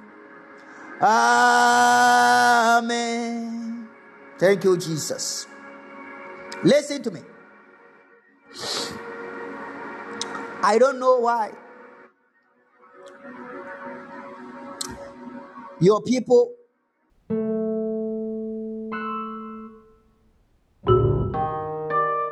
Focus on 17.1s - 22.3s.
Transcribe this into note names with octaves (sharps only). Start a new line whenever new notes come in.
A3
C6 C#6 E6 F#6
G1 C2 A#2 F#4 E6
D#3
D5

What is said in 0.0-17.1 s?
Amen. Thank you, Jesus. Listen to me. I don't know why your people